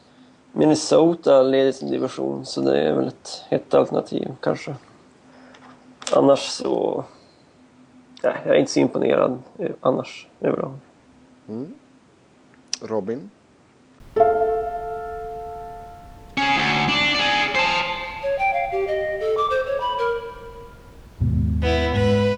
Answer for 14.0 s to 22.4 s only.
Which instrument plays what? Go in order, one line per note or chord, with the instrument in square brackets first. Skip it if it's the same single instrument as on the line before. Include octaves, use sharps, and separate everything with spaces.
[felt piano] A4 F5
[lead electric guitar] C#4 G#4
D2
D4
G#4 D5
C5 A5
[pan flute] C#5
G5
F5
G4
D#5
A4
D6
C5
C#5
B5
A#4
[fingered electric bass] D#2 G#2 B2
[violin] B3 E4
[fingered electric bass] G#2 [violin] B4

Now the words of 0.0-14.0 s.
Minnesota leder sin division så det är väl ett hett alternativ kanske. Annars så... Nej, jag är inte så imponerad annars överlag. Mm. Robin?